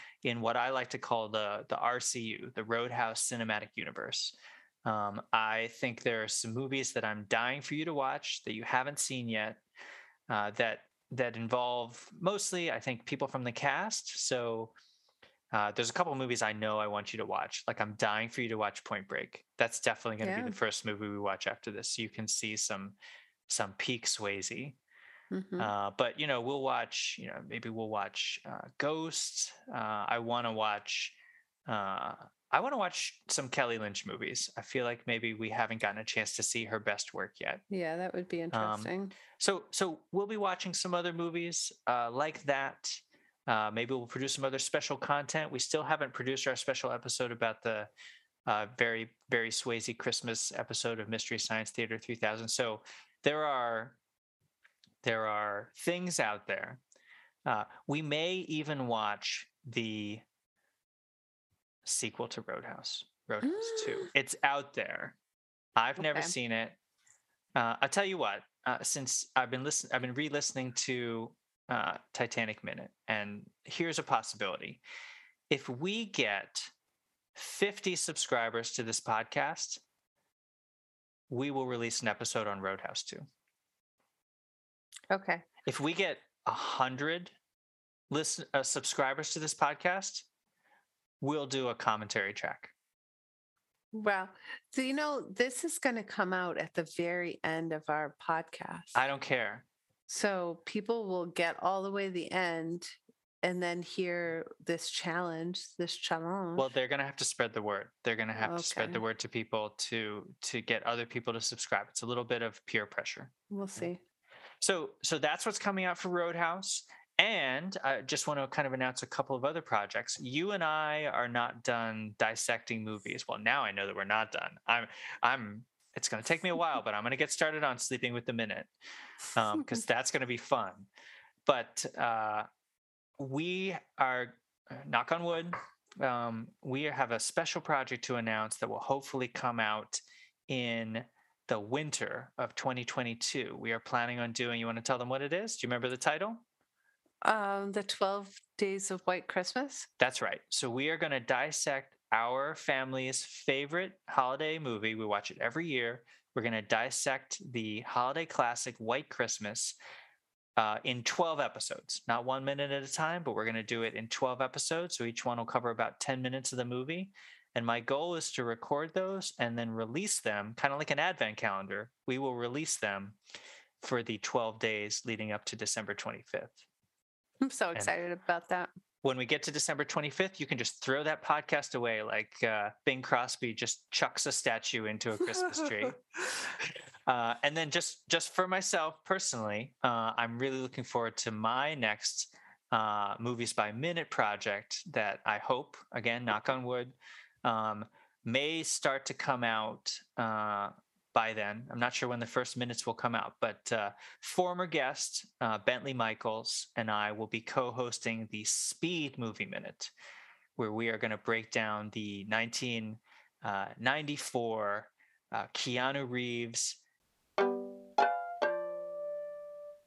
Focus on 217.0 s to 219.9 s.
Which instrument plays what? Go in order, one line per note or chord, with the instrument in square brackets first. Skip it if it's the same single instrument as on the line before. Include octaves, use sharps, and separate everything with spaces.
[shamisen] G3 B3
[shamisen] B4 D5 G#5 [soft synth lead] F5
[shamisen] F3 C5 [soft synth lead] D5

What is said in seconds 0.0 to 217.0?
in what I like to call the, the RCU, the Roadhouse Cinematic Universe. Um, I think there are some movies that I'm dying for you to watch that you haven't seen yet uh, that that involve mostly, I think, people from the cast. So uh, there's a couple movies I know I want you to watch. Like I'm dying for you to watch Point Break. That's definitely going to yeah. be the first movie we watch after this. So you can see some some peak Swayze. Mm-hmm. Uh, but you know, we'll watch. You know, maybe we'll watch uh, Ghost. Uh, I want to watch. I want to watch some Kelly Lynch movies. I feel like maybe we haven't gotten a chance to see her best work yet. Yeah, that would be um, interesting. Um, so, so we'll be watching some other movies uh, like that. Uh, maybe we'll produce some other special content. We still haven't produced our special episode about the uh, very, very Swayze Christmas episode of Mystery Science Theater 3000. So there are there are things out there. Uh, we may even watch the sequel to Roadhouse, Roadhouse 2. It's out there. I've okay. never seen it. Uh, I'll tell you what. Uh, since I've been listening, I've been re-listening to uh, Titanic Minute. And here's a possibility if we get 50 subscribers to this podcast, we will release an episode on Roadhouse 2. Okay. If we get 100 listen uh, subscribers to this podcast, we'll do a commentary track. Well, so you know, this is going to come out at the very end of our podcast. I don't care. So people will get all the way to the end and then hear this challenge, this challenge. Well, they're going to have to spread the word. They're going to have okay. to spread the word to people to to get other people to subscribe. It's a little bit of peer pressure. We'll see. So so that's what's coming out for Roadhouse. And I just want to kind of announce a couple of other projects. You and I are not done dissecting movies. Well, now I know that we're not done. I'm I'm it's going to take me a while, but I'm going to get started on Sleeping with the Minute because um, that's going to be fun. But uh, we are, uh, knock on wood, um, we have a special project to announce that will hopefully come out in the winter of 2022. We are planning on doing, you want to tell them what it is? Do you remember the title? Um, the 12 Days of White Christmas. That's right. So we are going to dissect our family's favorite holiday movie. We watch it every year. We're going to dissect the holiday classic White Christmas uh, in 12 episodes, not one minute at a time, but we're going to do it in 12 episodes. So each one will cover about 10 minutes of the movie. And my goal is to record those and then release them, kind of like an advent calendar. We will release them for the 12 days leading up to December 25th. I'm so excited and, about that when we get to December 25th, you can just throw that podcast away like uh, Bing Crosby just chucks a statue into a Christmas tree. uh, and then just just for myself personally, uh, I'm really looking forward to my next uh, movies by minute project that I hope, again, knock on wood, um, may start to come out uh, by then. I'm not sure when the first minutes will come out, but uh, former guest uh, Bentley Michaels and I will be co hosting the Speed Movie Minute, where we are going to break down the 1994 uh, Keanu Reeves